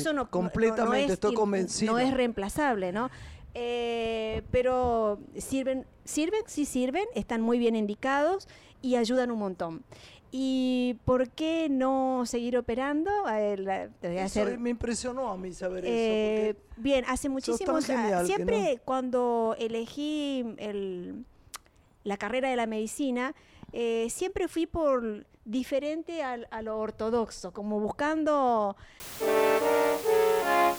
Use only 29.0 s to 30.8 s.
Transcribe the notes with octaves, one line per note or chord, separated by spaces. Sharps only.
A3 D4 D#4 G4 A4
F#2 D4 D#4 A#4
F#3 G#4 A4
G#3 C#4 F4